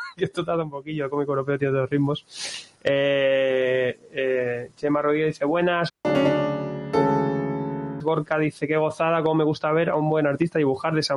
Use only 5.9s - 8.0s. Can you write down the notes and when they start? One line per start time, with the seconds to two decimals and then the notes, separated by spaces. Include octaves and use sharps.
6.05 D2 C#3 F#3 D4
6.15 C#4
6.25 D4
6.93 D2 C#3 E3 G#3 C#4 A4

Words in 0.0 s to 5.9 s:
Y esto tarda un poquillo, cómico europeo tiene dos ritmos. Eh, eh, Chema Rodríguez dice, buenas.